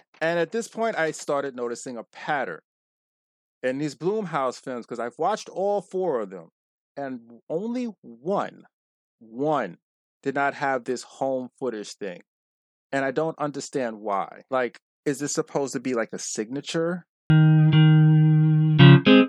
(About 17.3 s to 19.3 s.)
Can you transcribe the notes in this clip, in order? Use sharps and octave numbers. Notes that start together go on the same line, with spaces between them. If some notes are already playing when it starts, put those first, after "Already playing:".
Already playing: D#3
D#3
C#3 F3
G#3 C4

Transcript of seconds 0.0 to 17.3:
And at this point, I started noticing a pattern in these Blumhouse films because I've watched all four of them, and only one, one did not have this home footage thing. And I don't understand why. Like, is this supposed to be like a signature?